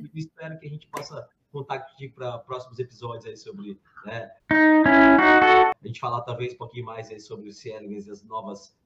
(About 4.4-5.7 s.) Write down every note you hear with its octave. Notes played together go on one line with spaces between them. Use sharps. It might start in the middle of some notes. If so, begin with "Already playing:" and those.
D#4
C#4 E4
D#4 F#4
F#4 A4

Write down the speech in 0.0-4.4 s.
Espero que a gente possa contar contigo para próximos episódios aí sobre, né?